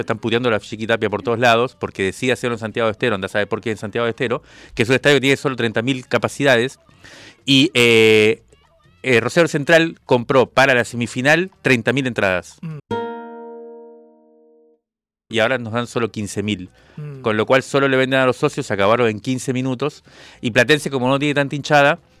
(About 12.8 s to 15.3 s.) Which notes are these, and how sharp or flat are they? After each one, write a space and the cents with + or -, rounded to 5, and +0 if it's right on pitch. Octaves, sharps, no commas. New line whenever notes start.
A#3 +5 D#4 +0 A#4 +0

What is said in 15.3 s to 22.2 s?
y ahora nos dan solo 15.000. Mm. Con lo cual solo le venden a los socios, se acabaron en 15 minutos. Y Platense, como no tiene tanta hinchada,